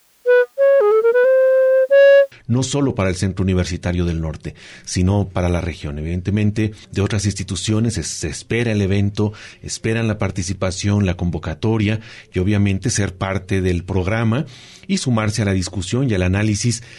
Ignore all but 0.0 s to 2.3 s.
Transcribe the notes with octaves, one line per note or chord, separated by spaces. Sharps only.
B4
C#5
G#4
A4
A#4
B4
C5
C#5